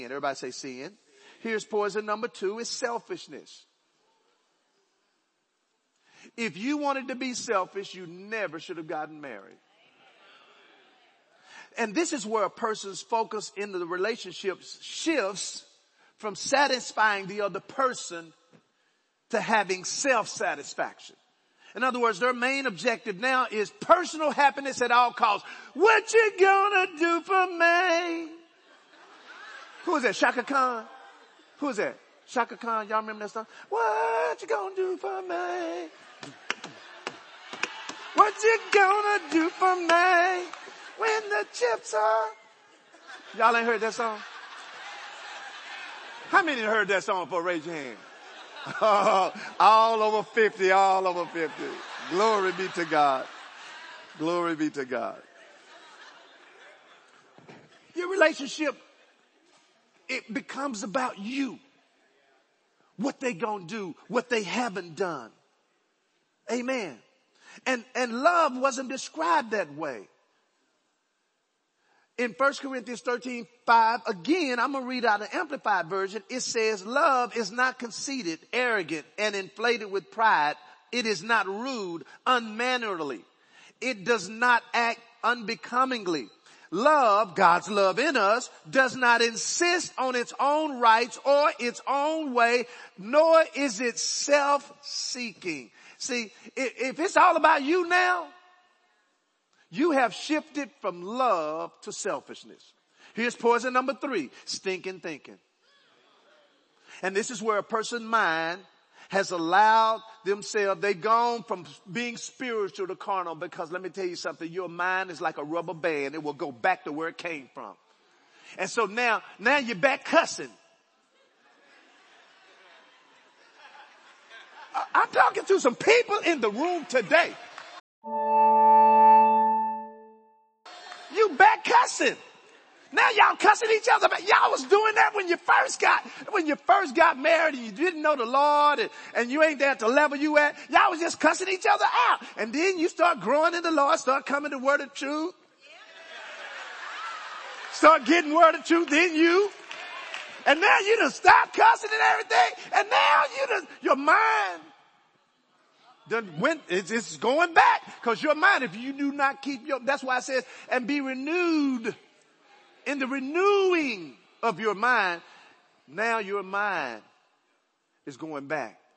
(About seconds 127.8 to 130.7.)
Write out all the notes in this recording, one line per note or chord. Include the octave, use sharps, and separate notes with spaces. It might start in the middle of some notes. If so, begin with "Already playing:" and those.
A3 D5 A5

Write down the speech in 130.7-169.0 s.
You back cussing. Now y'all cussing each other. But y'all was doing that when you first got, when you first got married and you didn't know the Lord and, and you ain't there at the level you at. Y'all was just cussing each other out. And then you start growing in the Lord, start coming to word of truth. Start getting word of truth in you. And now you done stop cussing and everything. And now you done, your mind done went, it's, it's going back. Cause your mind, if you do not keep your, that's why it says, and be renewed in the renewing of your mind, now your mind is going back,